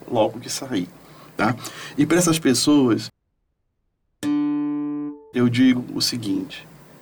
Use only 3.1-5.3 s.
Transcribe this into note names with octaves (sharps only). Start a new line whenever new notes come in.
D3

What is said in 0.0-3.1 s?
logo que sair. Tá? E para essas pessoas